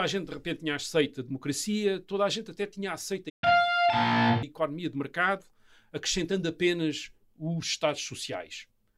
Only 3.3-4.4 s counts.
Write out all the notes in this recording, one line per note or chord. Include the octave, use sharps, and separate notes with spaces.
F5
A#2 A5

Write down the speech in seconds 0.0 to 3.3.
a gente de repente tinha aceito a democracia, toda a gente até tinha aceito